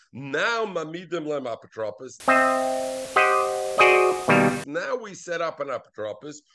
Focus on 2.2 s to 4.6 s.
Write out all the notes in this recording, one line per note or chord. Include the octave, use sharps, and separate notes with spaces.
C4 D#5 E5
G4 C5 D#5 F#5 G5
F#4 G#4 C5 D5 D#5
B2 D#3 G3 A#3